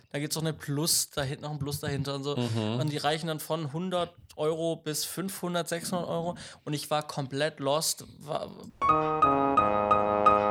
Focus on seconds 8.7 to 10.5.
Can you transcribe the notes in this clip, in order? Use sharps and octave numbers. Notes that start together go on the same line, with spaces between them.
C#6
D#3 D#6
C#3 D#6
G#2 D#6
D#6
D#6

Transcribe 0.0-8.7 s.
da gibt es noch eine Plus, da hinten noch ein Plus dahinter und so. Mhm. Und die reichen dann von 100 Euro bis 500, 600 Euro. Und ich war komplett lost war